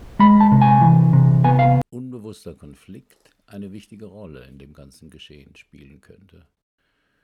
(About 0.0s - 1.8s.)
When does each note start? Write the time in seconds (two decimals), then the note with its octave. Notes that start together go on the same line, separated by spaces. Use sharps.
0.19 G#3 B5
0.40 A5
0.52 C3
0.61 G#5
0.81 E3
1.13 C3
1.44 B3 G#5
1.59 F5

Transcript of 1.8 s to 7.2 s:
unbewusster Konflikt eine wichtige Rolle in dem ganzen Geschehen spielen könnte.